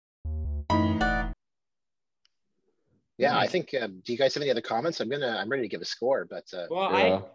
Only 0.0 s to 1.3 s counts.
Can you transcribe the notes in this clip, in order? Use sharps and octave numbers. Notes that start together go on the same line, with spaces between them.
D#2
D2
F#2 A2 E3 D#4 B5
E1 D5 F#5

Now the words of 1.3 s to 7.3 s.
Yeah, I think. Um, do you guys have any other comments? I'm gonna. I'm ready to give a score, but uh, Well, Yeah.